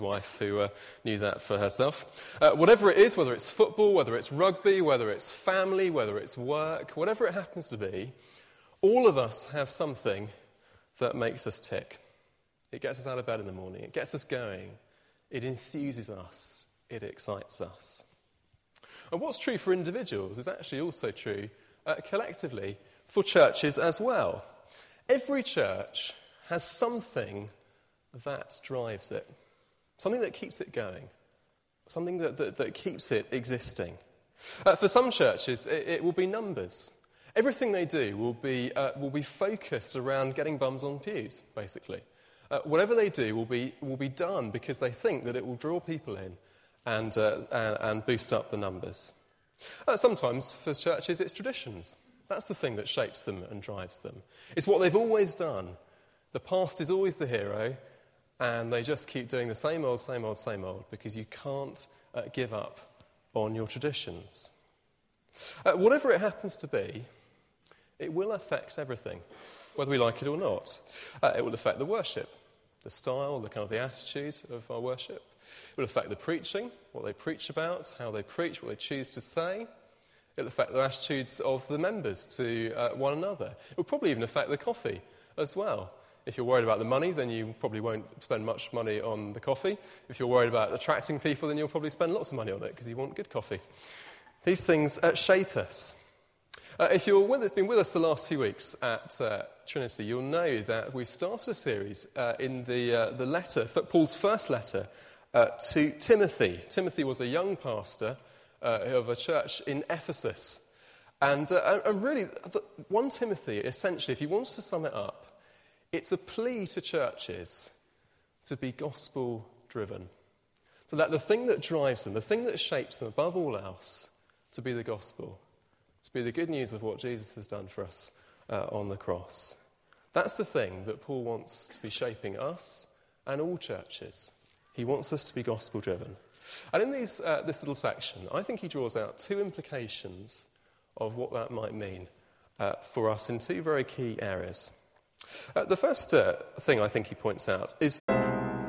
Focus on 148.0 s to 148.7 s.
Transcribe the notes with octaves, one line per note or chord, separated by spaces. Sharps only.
C2 B2 G#3 C5 E5